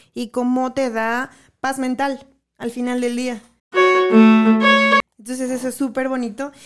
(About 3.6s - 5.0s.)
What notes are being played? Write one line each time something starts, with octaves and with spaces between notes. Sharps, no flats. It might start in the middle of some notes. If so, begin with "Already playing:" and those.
F#4 C#5
A3
C#5